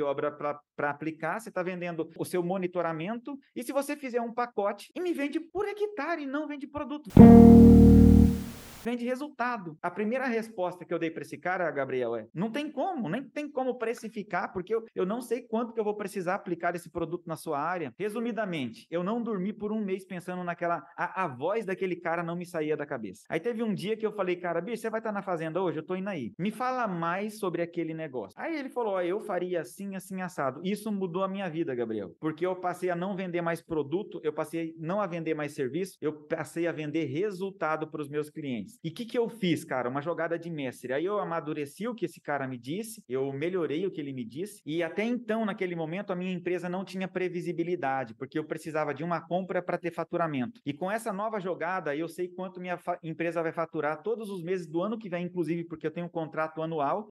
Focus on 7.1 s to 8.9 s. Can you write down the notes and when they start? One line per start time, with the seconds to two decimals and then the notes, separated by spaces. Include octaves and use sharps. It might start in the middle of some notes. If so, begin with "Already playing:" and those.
7.17 D#1 A#3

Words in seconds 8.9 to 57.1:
vende resultado. A primeira resposta que eu dei para esse cara, Gabriel, é: não tem como, nem tem como precificar, porque eu, eu não sei quanto que eu vou precisar aplicar esse produto na sua área. Resumidamente, eu não dormi por um mês pensando naquela. A, a voz daquele cara não me saía da cabeça. Aí teve um dia que eu falei, cara, bicho, você vai estar tá na fazenda hoje? Eu tô indo aí. Me fala mais sobre aquele negócio. Aí ele falou: ó, eu faria assim, assim, assado. Isso mudou a minha vida, Gabriel, porque eu passei a não vender mais produto, eu passei não a vender mais serviço, eu passei a vender resultado para os meus clientes. E o que, que eu fiz, cara? Uma jogada de mestre. Aí eu amadureci o que esse cara me disse, eu melhorei o que ele me disse, e até então, naquele momento, a minha empresa não tinha previsibilidade, porque eu precisava de uma compra para ter faturamento. E com essa nova jogada, eu sei quanto minha empresa vai faturar todos os meses do ano que vem, inclusive, porque eu tenho um contrato anual